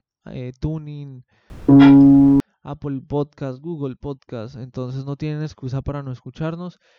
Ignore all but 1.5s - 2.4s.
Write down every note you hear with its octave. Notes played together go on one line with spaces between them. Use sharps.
C#3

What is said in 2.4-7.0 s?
Apple Podcast, Google Podcast. Entonces no tienen excusa para no escucharnos.